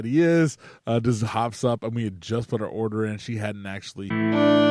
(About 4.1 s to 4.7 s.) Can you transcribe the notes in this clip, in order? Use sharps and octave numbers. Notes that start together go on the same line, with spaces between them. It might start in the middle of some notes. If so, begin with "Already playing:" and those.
Already playing: A2 E3 A3 E4
D4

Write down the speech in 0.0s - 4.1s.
he is, uh, just hops up, and we had just put our order in. She hadn't actually